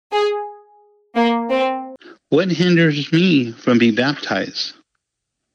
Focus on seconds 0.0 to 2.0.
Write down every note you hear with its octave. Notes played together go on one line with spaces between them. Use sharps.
G#4
A#3
C4